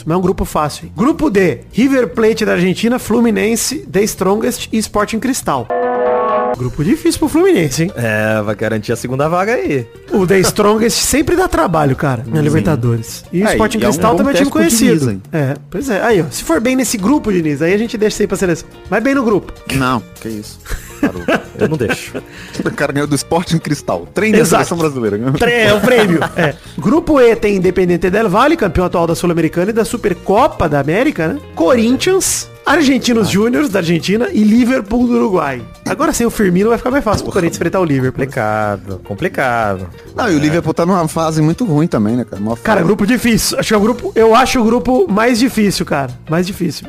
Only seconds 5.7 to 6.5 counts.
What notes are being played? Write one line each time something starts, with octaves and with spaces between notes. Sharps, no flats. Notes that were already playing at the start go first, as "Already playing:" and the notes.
Already playing: B2 F4
B3
G#3
A3
B2 G#3